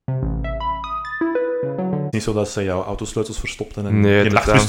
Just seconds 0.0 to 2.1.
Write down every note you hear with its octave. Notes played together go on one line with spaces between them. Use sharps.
C3
A1
E5
B5
D#6
A6
E4
B4
C#3
F#3
D3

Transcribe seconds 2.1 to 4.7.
niet zo dat ze jouw autosleutels verstopten en Nee, geen nachtrust